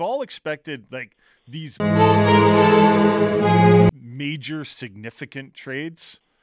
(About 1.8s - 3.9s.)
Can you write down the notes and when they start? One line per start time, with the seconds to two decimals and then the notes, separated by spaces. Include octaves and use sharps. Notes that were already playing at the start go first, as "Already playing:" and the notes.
Already playing: G#2 E3 G#3
1.97 A4
2.27 A#4
2.55 A4
3.42 A2 F3 G#3 G#4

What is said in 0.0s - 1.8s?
all expected like these